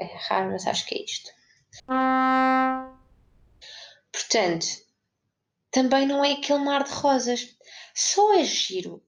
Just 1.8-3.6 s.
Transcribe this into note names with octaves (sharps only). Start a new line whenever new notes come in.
C4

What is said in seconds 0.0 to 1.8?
errar, mas acho que é isto.